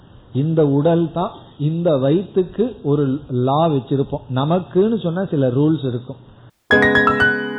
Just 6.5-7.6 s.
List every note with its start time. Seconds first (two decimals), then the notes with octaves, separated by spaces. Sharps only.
6.70 C#3 G#3 B3 G#6
6.82 A#6
6.95 G#6
7.07 E6
7.20 F#6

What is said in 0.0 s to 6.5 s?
இந்த உடல் தான் இந்த வயிற்றுக்கு ஒரு லா வச்சிருப்போம். நமக்குன்னு சொன்னா சில ரூல்ஸ் இருக்கும்.